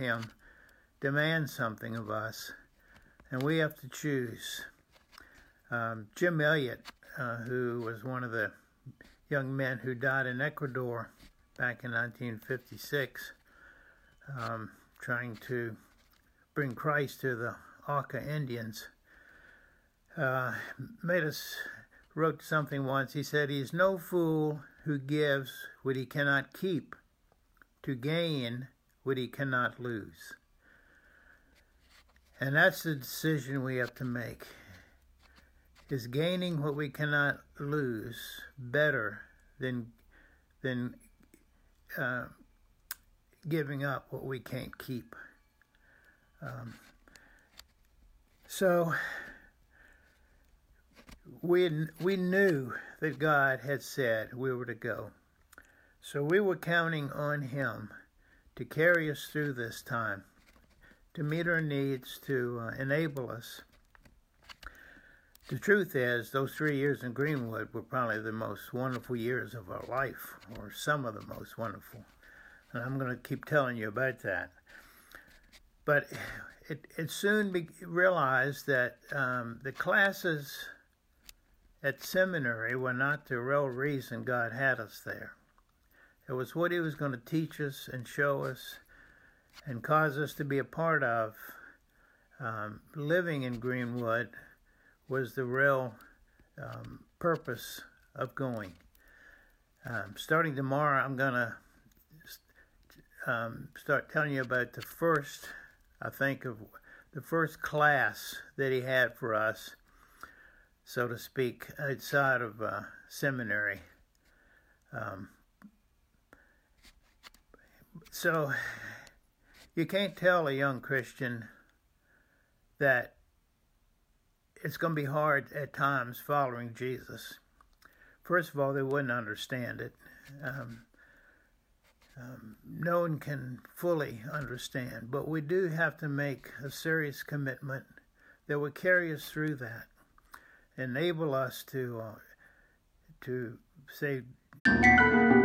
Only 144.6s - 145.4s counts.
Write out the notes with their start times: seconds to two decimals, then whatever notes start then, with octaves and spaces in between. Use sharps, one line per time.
144.65 A#1 D#2 B2 G6 A6
144.83 F#5 B6 C7
144.98 A4 B5 F#6
145.12 A#3 G#4
145.30 B2 G4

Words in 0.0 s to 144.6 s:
Him demands something of us, and we have to choose. Um, Jim Elliot, uh, who was one of the young men who died in Ecuador back in 1956, um, trying to bring Christ to the Auca Indians, uh, made us wrote something once. He said, "He's no fool who gives what he cannot keep to gain what he cannot lose." And that's the decision we have to make. Is gaining what we cannot lose better than than uh, giving up what we can't keep? Um, so we we knew that God had said we were to go. So we were counting on him to carry us through this time, to meet our needs, to uh, enable us. The truth is, those three years in Greenwood were probably the most wonderful years of our life, or some of the most wonderful. And I'm going to keep telling you about that. But it, it soon be realized that um, the classes at seminary were not the real reason God had us there. It was what He was going to teach us and show us and cause us to be a part of. Um, living in Greenwood was the real um, purpose of going. Um, starting tomorrow, I'm going to um, start telling you about the first, I think, of the first class that he had for us so to speak, outside of uh, seminary. Um, so you can't tell a young Christian that it's going to be hard at times following Jesus. First of all, they wouldn't understand it. Um, um, no one can fully understand, but we do have to make a serious commitment that will carry us through that enable us to uh, to say,